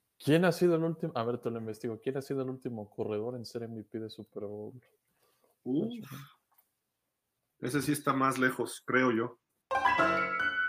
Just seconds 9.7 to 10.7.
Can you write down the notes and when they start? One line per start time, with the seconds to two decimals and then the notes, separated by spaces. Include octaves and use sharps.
9.71 C5 G5
9.85 B5 G#6 B6 E7
9.98 F#1 E4 C5 E6 F6
10.17 C#7
10.40 F#6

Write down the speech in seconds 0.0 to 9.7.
¿quién ha sido el último? A ver, te lo investigo. ¿Quién ha sido el último corredor en ser MVP de Super Bowl? Uf. Ese sí está más lejos, creo yo.